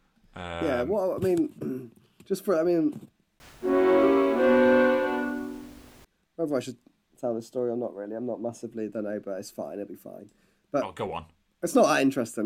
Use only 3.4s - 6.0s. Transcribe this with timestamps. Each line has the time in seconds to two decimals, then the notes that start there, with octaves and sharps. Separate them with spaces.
3.63 A#3 C#4 E4 F#4
4.00 G4
4.37 B3 D4 F#4 C5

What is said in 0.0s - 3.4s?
Um, yeah, well, I mean, just for I mean,